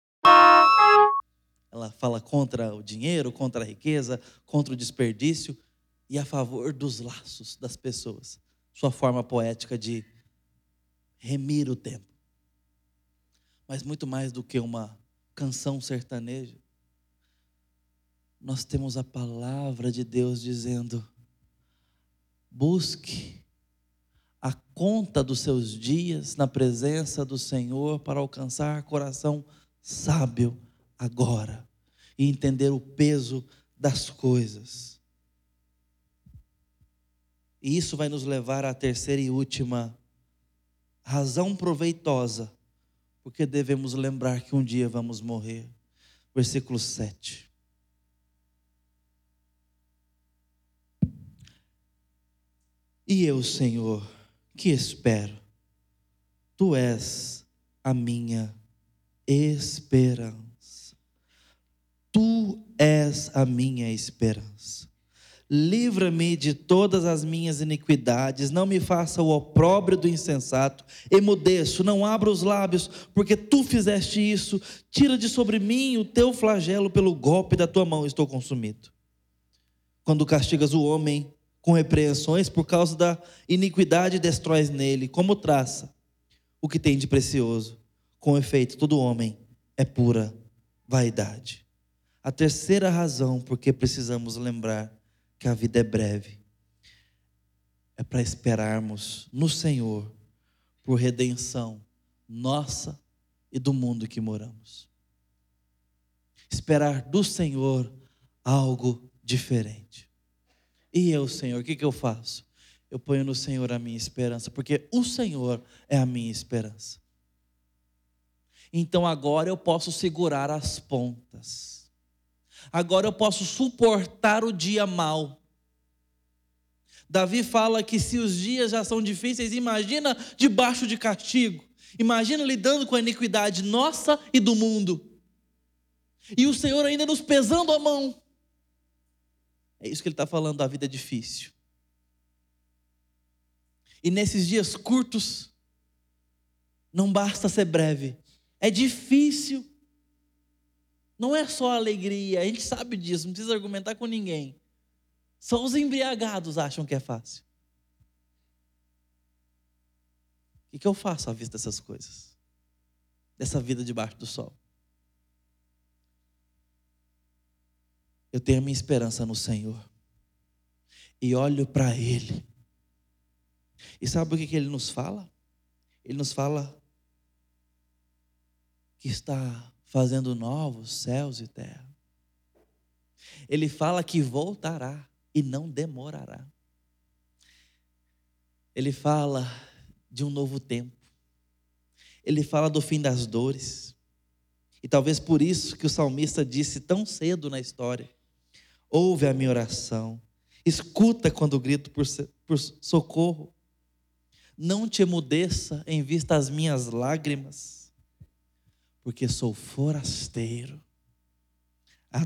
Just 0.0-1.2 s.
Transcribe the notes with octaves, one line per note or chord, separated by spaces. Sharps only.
D#4 F4 C#6 E6
G#4